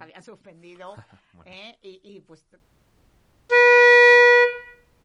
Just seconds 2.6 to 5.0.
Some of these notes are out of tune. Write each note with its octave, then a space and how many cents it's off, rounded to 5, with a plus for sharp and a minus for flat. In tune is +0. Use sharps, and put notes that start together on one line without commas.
B4 -30